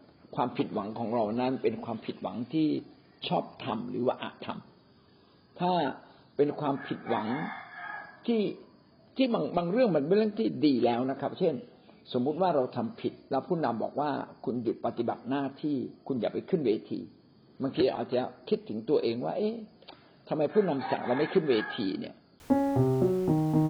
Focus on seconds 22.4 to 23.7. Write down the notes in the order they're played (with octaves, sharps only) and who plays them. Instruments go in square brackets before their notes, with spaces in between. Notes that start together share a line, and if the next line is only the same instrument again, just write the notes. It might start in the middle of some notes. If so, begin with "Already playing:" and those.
[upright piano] C#4
C3
F#3
D#3
D#3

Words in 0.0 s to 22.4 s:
ความผิดหวังของเรานั้นเป็นความผิดหวังที่ชอบทำหรือว่าอาจทำถ้าเป็นความผิดหวังที่ที่บางบางเรื่องมันเป็นเรื่องที่ดีแล้วนะครับ เช่นสมมุติว่าเราทำผิด แล้วผู้นำบอกว่าคุณหยุดปฏิบัติหน้าที่คุณอย่าไปขึ้นเวทีบางทีอาจจะคิดถึงตัวเองว่า เอ๊ะทำไมผู้นำสั่งเราไม่ขึ้นเวทีเนี่ย